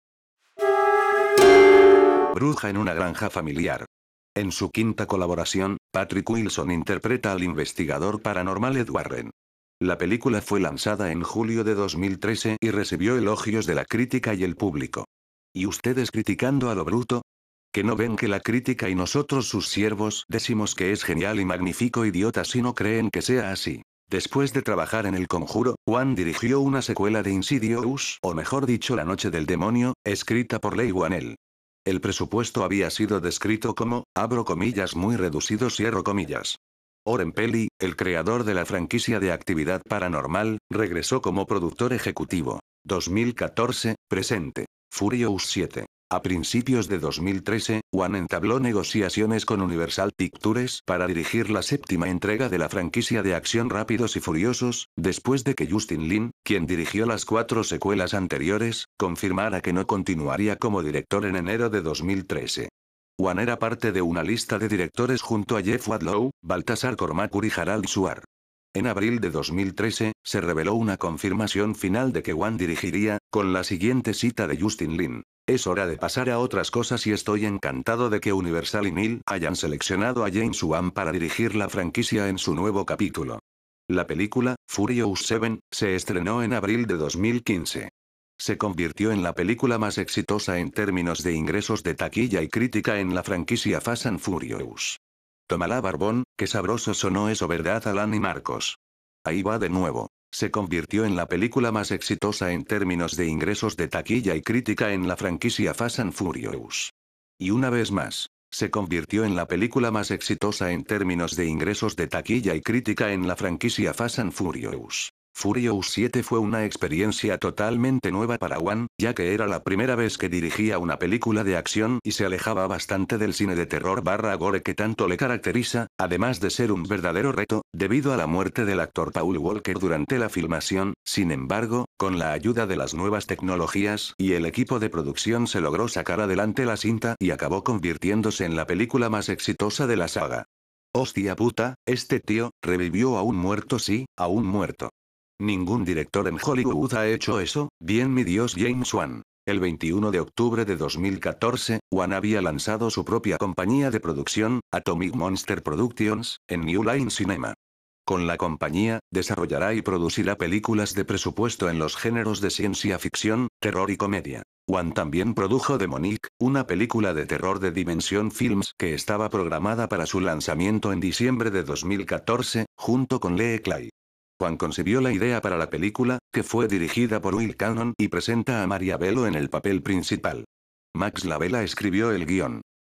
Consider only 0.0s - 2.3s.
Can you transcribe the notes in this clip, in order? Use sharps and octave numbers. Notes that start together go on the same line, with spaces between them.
G4 G#4 E5
D4 F#4 G4 A4 F5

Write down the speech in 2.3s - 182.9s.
bruja en una granja familiar. En su quinta colaboración, Patrick Wilson interpreta al investigador paranormal Ed Warren. La película fue lanzada en julio de 2013 y recibió elogios de la crítica y el público. ¿Y ustedes criticando a lo bruto? ¿Que no ven que la crítica y nosotros sus siervos decimos que es genial y magnífico idiotas si no creen que sea así? Después de trabajar en El Conjuro, Juan dirigió una secuela de Insidious, o mejor dicho La Noche del Demonio, escrita por Leigh Whannell. El presupuesto había sido descrito como, abro comillas muy reducido cierro comillas. Oren Peli, el creador de la franquicia de actividad paranormal, regresó como productor ejecutivo. 2014, presente. Furious 7. A principios de 2013, Wan entabló negociaciones con Universal Pictures para dirigir la séptima entrega de la franquicia de acción Rápidos y Furiosos, después de que Justin Lin, quien dirigió las cuatro secuelas anteriores, confirmara que no continuaría como director en enero de 2013. Wan era parte de una lista de directores junto a Jeff Wadlow, Baltasar Cormacur y Harald Suar. En abril de 2013, se reveló una confirmación final de que Wan dirigiría, con la siguiente cita de Justin Lin. Es hora de pasar a otras cosas y estoy encantado de que Universal y Mill hayan seleccionado a James Wan para dirigir la franquicia en su nuevo capítulo. La película, Furious 7, se estrenó en abril de 2015. Se convirtió en la película más exitosa en términos de ingresos de taquilla y crítica en la franquicia Fast and Furious. Tómala barbón, que sabroso sonó eso verdad Alan y Marcos. Ahí va de nuevo se convirtió en la película más exitosa en términos de ingresos de taquilla y crítica en la franquicia Fast and Furious. Y una vez más, se convirtió en la película más exitosa en términos de ingresos de taquilla y crítica en la franquicia Fast and Furious. Furious 7 fue una experiencia totalmente nueva para Wan, ya que era la primera vez que dirigía una película de acción y se alejaba bastante del cine de terror barra gore que tanto le caracteriza, además de ser un verdadero reto, debido a la muerte del actor Paul Walker durante la filmación, sin embargo, con la ayuda de las nuevas tecnologías y el equipo de producción se logró sacar adelante la cinta y acabó convirtiéndose en la película más exitosa de la saga. Hostia puta, este tío, revivió a un muerto sí, a un muerto. Ningún director en Hollywood ha hecho eso, bien mi Dios James Wan. El 21 de octubre de 2014, Wan había lanzado su propia compañía de producción, Atomic Monster Productions, en New Line Cinema. Con la compañía, desarrollará y producirá películas de presupuesto en los géneros de ciencia ficción, terror y comedia. Wan también produjo Demonic, una película de terror de Dimension Films que estaba programada para su lanzamiento en diciembre de 2014, junto con Lee Clay. Juan concibió la idea para la película, que fue dirigida por Will Cannon y presenta a Maria Bello en el papel principal. Max Lavella escribió el guion.